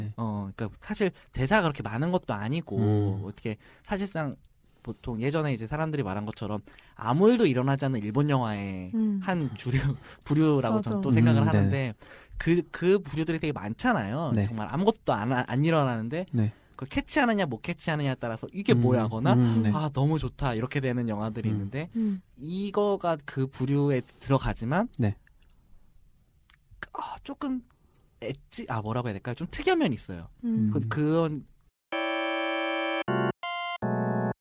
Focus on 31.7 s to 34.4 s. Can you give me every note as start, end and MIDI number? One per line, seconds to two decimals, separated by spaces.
31.92 33.02 64
31.92 33.02 73
31.92 33.02 74
31.92 33.02 79
33.08 33.30 48
33.08 33.30 55
33.08 33.30 57
33.08 33.30 65
33.08 33.30 66
33.43 33.76 77
33.43 33.76 84
33.82 34.31 47
33.82 34.31 54
33.82 34.31 56
33.82 34.31 57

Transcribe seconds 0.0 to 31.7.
네. 어, 그러니까 사실 대사가 그렇게 많은 것도 아니고 음. 어떻게 사실상 보통 예전에 이제 사람들이 말한 것처럼 아무 일도 일어나지 않는 일본 영화의 음. 한 주류 부류라고 맞아. 저는 또 생각을 음, 네. 하는데 그그 부류들이 되게 많잖아요. 네. 정말 아무것도 안, 하- 안 일어나는데 네. 그걸 캐치하느냐 못 캐치하느냐에 따라서 이게 음, 뭐야거나 음, 네. 아 너무 좋다 이렇게 되는 영화들이 음. 있는데 음. 이거가 그 부류에 들어가지만 네. 아, 조금 엣지 아 뭐라고 해야 될까요? 좀 특이한 면이 있어요. 음. 그, 그건